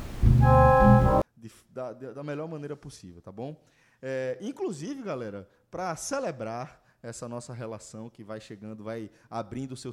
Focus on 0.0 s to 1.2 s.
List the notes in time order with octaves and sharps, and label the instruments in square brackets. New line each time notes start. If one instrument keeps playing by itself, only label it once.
[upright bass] D2 B2
[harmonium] C4 G#5
[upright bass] B1 G#3
[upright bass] C2 E4 [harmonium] D#3 G3 C4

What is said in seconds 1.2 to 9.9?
de- da, da melhor maneira possível, tá bom? É, inclusive, galera, para celebrar essa nossa relação que vai chegando, vai abrindo o seu